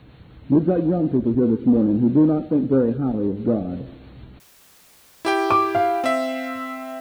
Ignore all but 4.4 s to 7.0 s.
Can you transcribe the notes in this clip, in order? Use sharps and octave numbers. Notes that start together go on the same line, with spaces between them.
E4 G4 G5
D6
F5
C4 E5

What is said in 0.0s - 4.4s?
we've got young people here this morning who do not think very highly of God.